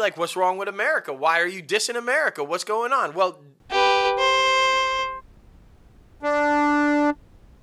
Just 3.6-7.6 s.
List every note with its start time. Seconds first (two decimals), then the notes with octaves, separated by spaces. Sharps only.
3.71 G4 B4
4.19 C5
6.23 D4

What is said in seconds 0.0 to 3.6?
like, "What's wrong with America? Why are you dissing America? What's going on?" Well,